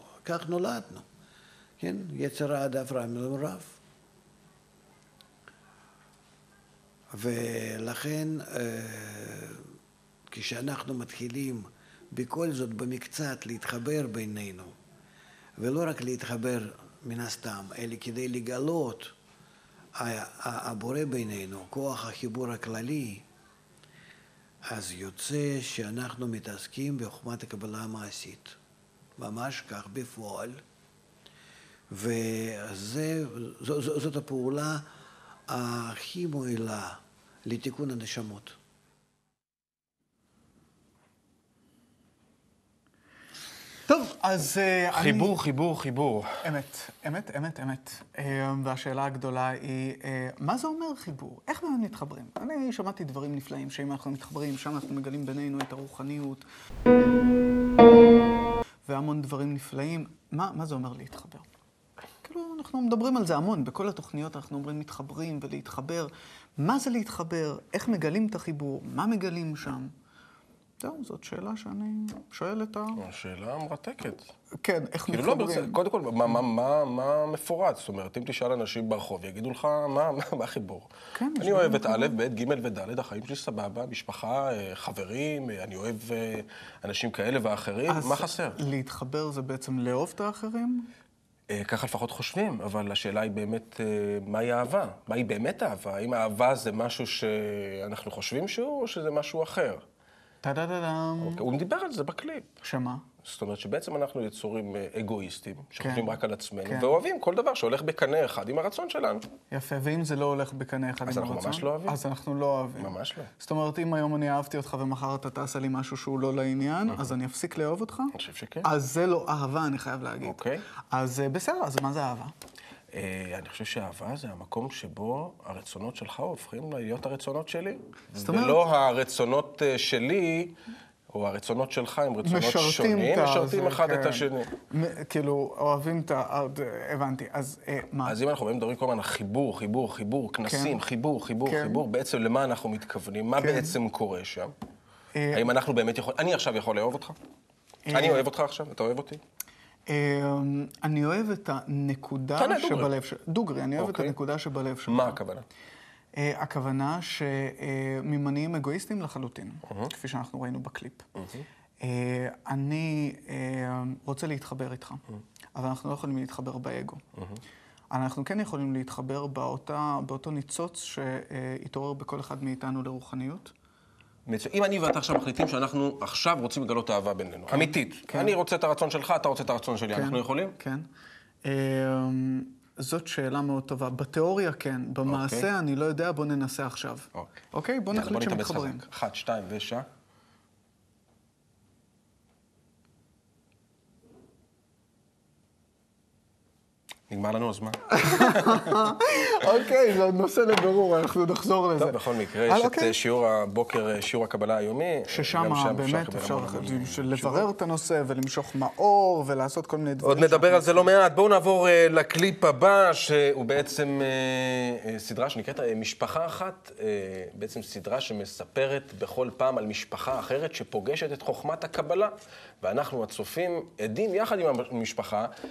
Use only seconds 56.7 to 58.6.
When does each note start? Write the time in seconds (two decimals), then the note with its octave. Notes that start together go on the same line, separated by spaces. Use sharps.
56.86 B3
57.79 A#3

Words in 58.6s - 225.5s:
והמון דברים נפלאים. מה, מה זה אומר להתחבר? כאילו, אנחנו מדברים על זה המון, בכל התוכניות אנחנו אומרים מתחברים ולהתחבר. מה זה להתחבר? איך מגלים את החיבור? מה מגלים שם? זהו, זאת שאלה שאני שואל את ה... שאלה מרתקת. כן, איך כאילו לא, מתחברים? לא, קודם כל, מה, מה, מה, מה מפורט? זאת אומרת, אם תשאל אנשים ברחוב, יגידו לך, מה, מה החיבור? כן, אני אוהב את א', ב', ג' וד', החיים שלי סבבה, משפחה, אה, חברים, אה, אני אוהב אה, אנשים כאלה ואחרים, מה חסר? להתחבר זה בעצם לאהוב את האחרים? ככה לפחות חושבים, אבל השאלה היא באמת, מהי אהבה? מהי באמת אהבה? האם אהבה זה משהו שאנחנו חושבים שהוא, או שזה משהו אחר? טה-דה-דה-דם. אוקיי, הוא דיבר על זה בקליפ. שמה? זאת אומרת שבעצם אנחנו יצורים אה, אגואיסטים, שחושבים כן. רק על עצמנו, כן. ואוהבים כל דבר שהולך בקנה אחד עם הרצון שלנו. יפה, ואם זה לא הולך בקנה אחד עם הרצון? אז אנחנו ממש לא אוהבים. אז אנחנו לא אוהבים. ממש לא. זאת אומרת, אם היום אני אהבתי אותך ומחר אתה תעשה לי משהו שהוא לא לעניין, אז אני אפסיק לאהוב אותך? אני חושב שכן. אז זה לא אהבה, אני חייב להגיד. אוקיי. אז אה, בסדר, אז מה זה אהבה? אה, אני חושב שאהבה זה המקום שבו הרצונות שלך הופכים להיות הרצונות שלי. זאת אומרת- ולא הרצונות אה, שלי, או הרצונות שלך הם רצונות משרתים שונים, את. משרתים אחד את כן. השני. מ- כאילו, אוהבים את ה... הבנתי. אז אה, מה? אז אם אנחנו מדברים כל הזמן על חיבור, חיבור, חיבור, כנסים, כן. חיבור, חיבור, כן. חיבור, בעצם למה אנחנו מתכוונים? מה כן. בעצם קורה שם? האם אנחנו באמת יכולים... אני עכשיו יכול לאהוב אותך? אני אוהב אותך עכשיו? אתה אוהב אותי? אה, אני אוהב את הנקודה. שבלב של... דוגרי, אני אוהב את אוקיי. הנקודה שבלב שלך. מה הכוונה? אה, הכוונה שממניעים אגואיסטים לחלוטין, כפי שאנחנו ראינו בקליפ. אה, אני אה, רוצה להתחבר איתך, אבל אנחנו לא יכולים להתחבר באגו. אנחנו כן יכולים להתחבר באותה, באותו ניצוץ שהתעורר בכל אחד מאיתנו לרוחניות. מצוין. אם אני ואתה עכשיו מחליטים שאנחנו עכשיו רוצים לגלות אהבה בינינו, אמיתית. כן. אני רוצה את הרצון שלך, אתה רוצה את הרצון שלי, אנחנו יכולים? כן. אה, זאת שאלה מאוד טובה. בתיאוריה כן, במעשה אוקיי. אני לא יודע, בוא ננסה עכשיו. אוקיי. אוקיי? בוא יאללה, נחליט שמתחברים. אחת, שתיים ושע. נגמר לנו הזמן. אוקיי, זה עוד נושא לבירור, אנחנו נחזור לזה. טוב, בכל מקרה, אה, יש את אוקיי. אה, שיעור הבוקר, אה, שיעור הקבלה היומי. ששם באמת אפשר המון לברר את הנושא ולמשוך מאור ולעשות כל מיני דברים. עוד נדבר על זה לא מעט. בואו נעבור אה, לקליפ הבא, שהוא בעצם אה, אה, סדרה שנקראת אה, משפחה אחת, אה, בעצם סדרה שמספרת בכל פעם על משפחה אחרת שפוגשת את חוכמת הקבלה. ואנחנו הצופים עדים יחד עם המשפחה